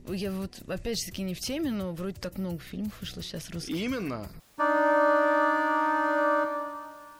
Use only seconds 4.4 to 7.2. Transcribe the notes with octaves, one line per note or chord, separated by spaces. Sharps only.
D4 D#4 D5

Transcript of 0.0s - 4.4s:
Я вот, опять же таки, не в теме, но вроде так много фильмов вышло сейчас русских. Именно.